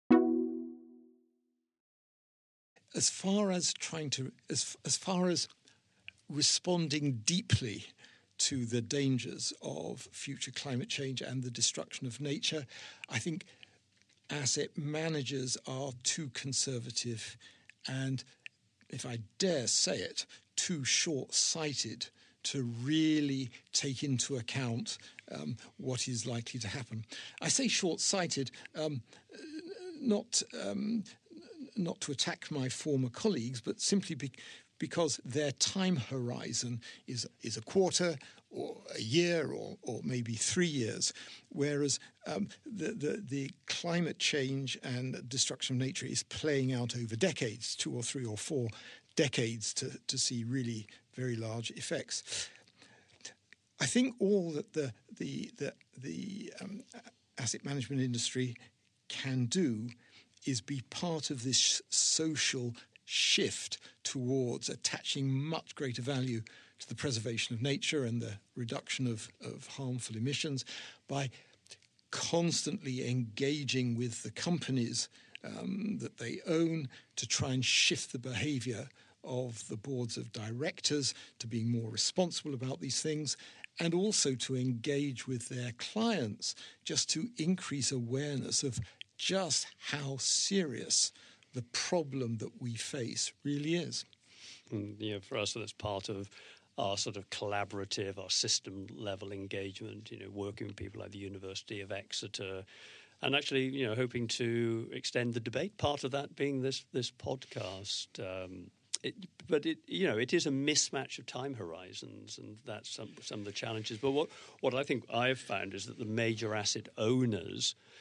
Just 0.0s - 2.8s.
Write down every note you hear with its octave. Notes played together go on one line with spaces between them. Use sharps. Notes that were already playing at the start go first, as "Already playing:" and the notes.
B3 E4 F#4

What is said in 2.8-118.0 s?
as far as trying to as as far as responding deeply to the dangers of future climate change and the destruction of nature, I think asset managers are too conservative and if I dare say it, too short sighted to really take into account um, what is likely to happen. I say short sighted, um, not. Um, not to attack my former colleagues, but simply be, because their time horizon is is a quarter or a year or, or maybe three years, whereas um, the, the, the climate change and destruction of nature is playing out over decades, two or three or four decades to, to see really very large effects. I think all that the the the, the um, asset management industry can do is be part of this social shift towards attaching much greater value to the preservation of nature and the reduction of, of harmful emissions by constantly engaging with the companies um, that they own to try and shift the behavior of the boards of directors to being more responsible about these things and also to engage with their clients just to increase awareness of just how serious the problem that we face really is. And, you know, for us, that's part of our sort of collaborative, our system level engagement, you know, working with people like the University of Exeter and actually, you know, hoping to extend the debate. Part of that being this this podcast. Um, it, but it, you know, it is a mismatch of time horizons, and that's some some of the challenges. But what what I think I've found is that the major asset owners